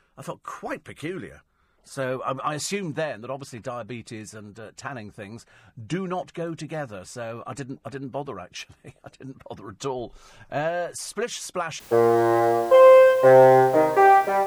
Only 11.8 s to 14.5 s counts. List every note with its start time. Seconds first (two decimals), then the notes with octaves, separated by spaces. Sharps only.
11.91 A#2
12.71 C5
13.23 C3
13.73 D#3
13.97 G4
14.27 G3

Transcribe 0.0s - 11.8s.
I felt quite peculiar. So I, I assumed then that obviously diabetes and uh, tanning things do not go together. So I didn't. I didn't bother actually. I didn't bother at all. Uh, splish splash.